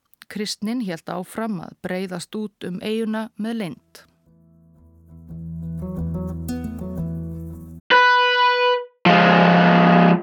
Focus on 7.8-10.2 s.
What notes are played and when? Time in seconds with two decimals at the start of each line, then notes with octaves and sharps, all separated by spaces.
7.92 B4
9.06 F3 G#3